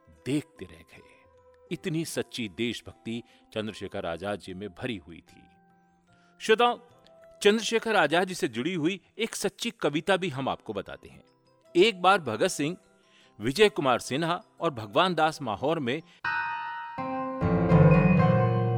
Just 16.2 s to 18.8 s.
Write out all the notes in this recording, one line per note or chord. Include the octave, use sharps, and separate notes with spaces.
A5 A#5 D#6 E6 F#6 G6
C4
A1 F2 C#7
G1 E3 C5
F#3 D#7
A#2 C5 F#5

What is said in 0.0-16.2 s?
देखते रह गए। इतनी सच्ची देशभक्ति चंद्रशेखर आज़ाद जी में भरी हुई थी। श्रोताओं, चंद्रशेखर आज़ाद जी से जुड़ी हुई एक सच्ची कविता भी हम आपको बताते हैं। एक बार भगत सिंह, विजय कुमार सिन्हा और भगवान दास माहौर में